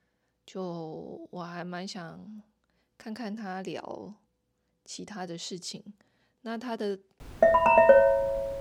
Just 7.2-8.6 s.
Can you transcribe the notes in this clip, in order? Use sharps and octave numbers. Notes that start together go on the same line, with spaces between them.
E5
B5
A#5
E5
C#5